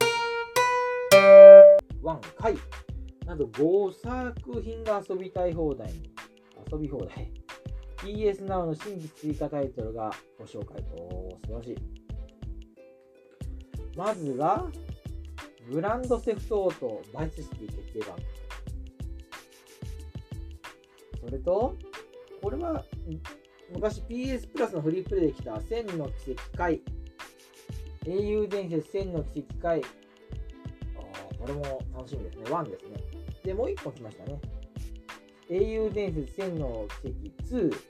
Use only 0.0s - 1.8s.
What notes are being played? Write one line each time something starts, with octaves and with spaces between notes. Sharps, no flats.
A#4
B4
G3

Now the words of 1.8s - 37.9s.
1回 など5作品が遊びたい放題に 遊び放題 PS Now の新規追加タイトルがご紹介おー素晴らしい まずがグランドセフトオートバイスシティ決定版それとこれは 昔 PS プラスのフリープレイで来た1000の奇跡回。英雄伝説1000の奇跡回。あーこれも楽しみですね。1ですね。でもう1本来ましたね。英雄伝説1000の奇跡2